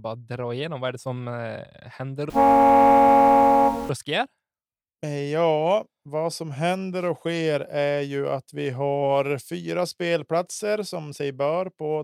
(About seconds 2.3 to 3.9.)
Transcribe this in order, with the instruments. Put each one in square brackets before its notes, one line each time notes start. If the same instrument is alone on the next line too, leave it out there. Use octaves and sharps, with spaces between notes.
[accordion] A#3 C#4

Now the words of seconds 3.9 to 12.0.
och sker? Eh, Ja, vad som händer och sker är ju att vi har fyra spelplatser som sig bör på